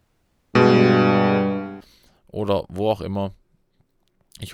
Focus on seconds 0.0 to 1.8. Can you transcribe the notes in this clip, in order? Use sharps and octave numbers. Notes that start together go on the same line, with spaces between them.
G2 B2 G#3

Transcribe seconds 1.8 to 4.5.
oder wo auch immer. Ich